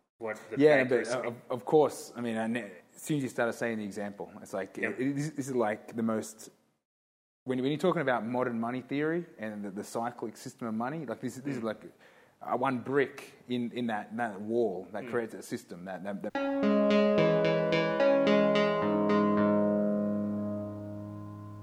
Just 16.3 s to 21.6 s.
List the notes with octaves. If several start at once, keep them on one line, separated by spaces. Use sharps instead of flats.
C#4
G#3
G#3
E3
E3
E3
C#4
G#3
G#3
G#2
G#3
G#2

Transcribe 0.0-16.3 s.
What the Yeah, but uh, of, of course. I mean, as soon as you started saying the example, it's like Yep. it, this, this is like the most. When, when you're talking about modern money theory and the, the cyclic system of money, like this, this is like uh, one brick in, in that, that wall that creates a system, that, that the